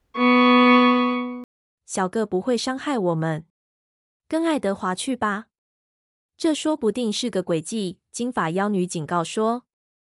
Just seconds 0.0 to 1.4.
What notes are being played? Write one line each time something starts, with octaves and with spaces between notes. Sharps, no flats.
B3 C#6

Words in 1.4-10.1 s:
小个不会伤害我们。跟爱德华去吧。这说不定是个诡计。金发妖女警告说